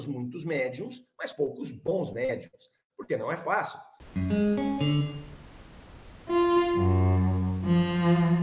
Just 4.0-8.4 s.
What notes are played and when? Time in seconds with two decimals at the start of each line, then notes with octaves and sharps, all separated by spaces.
4.16 F#2
4.30 G#3
4.57 C#4
4.81 D3
6.29 F4
6.76 F#2
7.65 F3